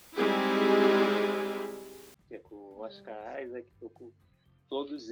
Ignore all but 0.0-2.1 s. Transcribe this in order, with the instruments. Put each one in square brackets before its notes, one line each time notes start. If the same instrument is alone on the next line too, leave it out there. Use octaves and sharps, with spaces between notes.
[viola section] G3 G#3 C4 D#4 E4 G#4